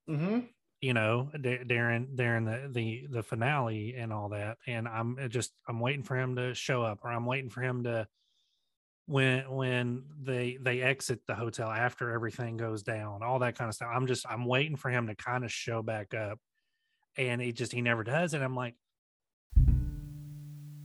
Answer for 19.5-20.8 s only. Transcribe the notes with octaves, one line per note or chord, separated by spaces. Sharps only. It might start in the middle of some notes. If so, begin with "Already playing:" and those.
C3
D3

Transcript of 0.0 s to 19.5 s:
Mhm. You know, during during the the the finale and all that, and I'm just I'm waiting for him to show up, or I'm waiting for him to when when they they exit the hotel after everything goes down, all that kind of stuff. I'm just I'm waiting for him to kind of show back up, and he just he never does, and I'm like,